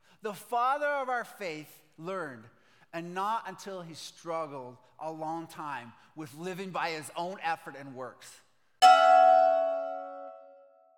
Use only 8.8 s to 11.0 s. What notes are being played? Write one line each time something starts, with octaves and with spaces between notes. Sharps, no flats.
C#4 E5 F#5